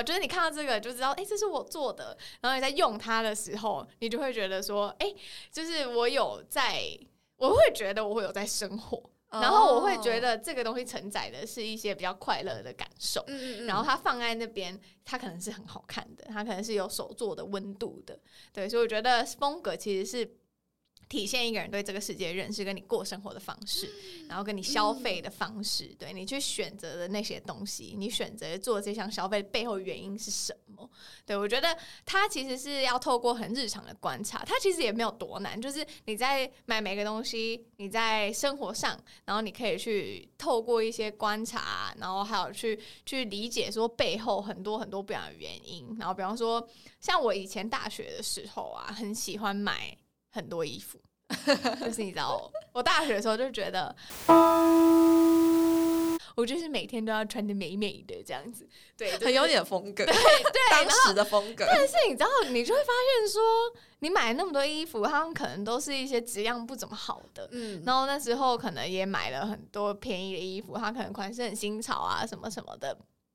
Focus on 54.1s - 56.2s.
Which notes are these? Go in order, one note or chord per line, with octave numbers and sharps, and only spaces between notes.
E4 A5 D#6